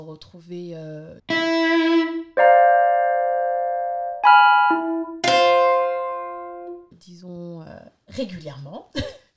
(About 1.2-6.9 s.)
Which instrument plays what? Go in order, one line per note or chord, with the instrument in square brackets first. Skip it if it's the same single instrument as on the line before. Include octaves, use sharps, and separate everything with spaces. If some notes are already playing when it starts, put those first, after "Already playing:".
[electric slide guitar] E4
[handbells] C5 D5 F5 A#5
G#5 B5 F6
E4
[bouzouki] F4 C5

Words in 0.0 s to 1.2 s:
retrouver, euh,